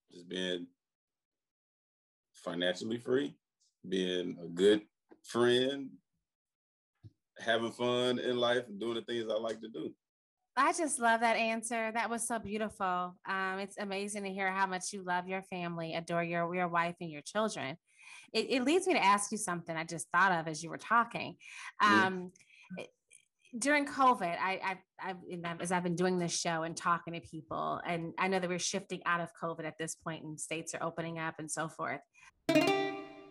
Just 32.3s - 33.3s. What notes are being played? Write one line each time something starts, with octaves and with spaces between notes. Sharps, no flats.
E4
D#4
F4
G4